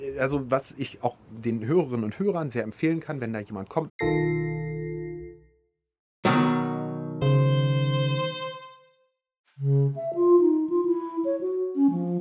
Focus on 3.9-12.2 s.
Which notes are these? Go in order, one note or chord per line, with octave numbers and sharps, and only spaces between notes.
B1 D#3 F4 A4 A#6 C7
B2 D#3 F#3
C#3 C5
C#3
E5
F4
D#4
F4
E4
C#5
F#4
C#4
F3